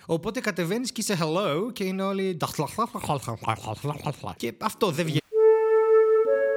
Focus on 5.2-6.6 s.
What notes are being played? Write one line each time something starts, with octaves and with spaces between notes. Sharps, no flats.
A4
C#5